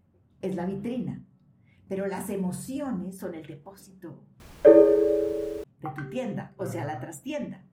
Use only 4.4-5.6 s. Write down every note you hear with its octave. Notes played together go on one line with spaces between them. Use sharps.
E4 G#4 A4 C#5 D5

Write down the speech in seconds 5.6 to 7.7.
de tu tienda, o sea, la trastienda.